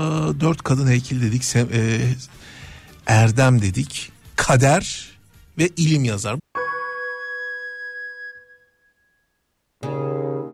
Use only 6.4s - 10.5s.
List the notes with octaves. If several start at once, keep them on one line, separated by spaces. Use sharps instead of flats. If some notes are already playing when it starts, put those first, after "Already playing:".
B4 C#6 G#6
D#2 C#3